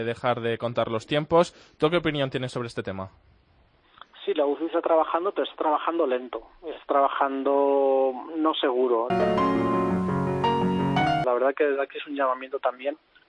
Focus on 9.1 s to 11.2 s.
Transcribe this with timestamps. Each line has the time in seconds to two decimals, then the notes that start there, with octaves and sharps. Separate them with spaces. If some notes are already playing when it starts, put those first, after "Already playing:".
Already playing: A#2 F#3 F5
9.20 A3 D#5
9.37 C#4 C6
9.55 A#2
9.73 F#3
9.90 F#2
10.08 C#3
10.26 F#3
10.44 A#3 A#5
10.61 F#2
10.79 C#3
10.96 D#3 F#5
11.07 F5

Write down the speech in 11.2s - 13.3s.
La verdad que desde aquí es un llamamiento también,